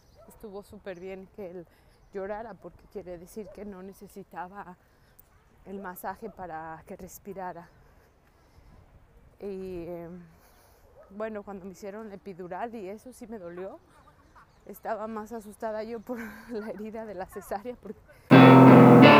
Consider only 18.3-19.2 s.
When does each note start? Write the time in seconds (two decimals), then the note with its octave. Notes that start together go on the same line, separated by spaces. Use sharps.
18.31 A2 C3 C4
18.67 A2
19.02 A2 D3 D4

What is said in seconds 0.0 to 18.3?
estuvo súper bien que él llorara porque quiere decir que no necesitaba el masaje para que respirara. Y bueno, cuando me hicieron epidural y eso sí me dolió. Estaba más asustada yo por la herida de la cesárea porque